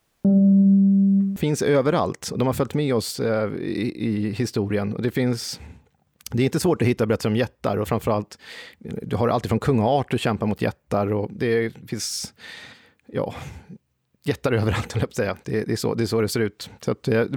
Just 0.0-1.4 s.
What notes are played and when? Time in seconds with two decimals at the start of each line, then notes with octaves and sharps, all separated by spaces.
0.25 G3